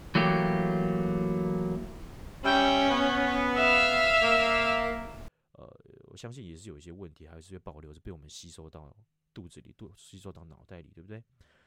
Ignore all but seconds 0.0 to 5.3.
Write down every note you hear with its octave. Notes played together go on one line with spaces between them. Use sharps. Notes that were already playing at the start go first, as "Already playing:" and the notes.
E3 F#3 A3 A#3 G4
G3 C#4 E5 G5
B3
E5 F5 E6
A#3